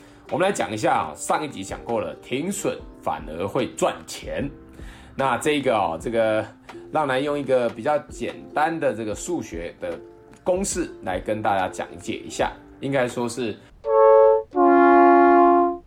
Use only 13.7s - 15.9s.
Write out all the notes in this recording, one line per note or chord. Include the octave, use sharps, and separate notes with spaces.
A4 C#5
C#4 F4